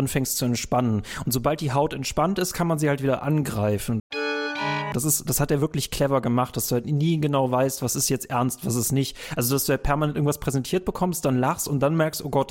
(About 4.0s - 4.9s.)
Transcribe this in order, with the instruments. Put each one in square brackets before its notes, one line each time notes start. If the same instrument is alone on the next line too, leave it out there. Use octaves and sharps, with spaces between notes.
[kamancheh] D4 F#6 [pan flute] A4 [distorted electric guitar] G#5
[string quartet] D3 G#3 B5 [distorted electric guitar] G5 G#5 [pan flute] A#5